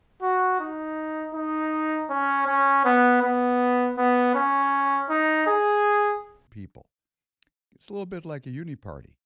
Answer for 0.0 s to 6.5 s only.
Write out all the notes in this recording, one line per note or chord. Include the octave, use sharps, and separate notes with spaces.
F#4
D#4
D#4
C#4
C#4
B3
B3
B3
C#4
D#4
G#4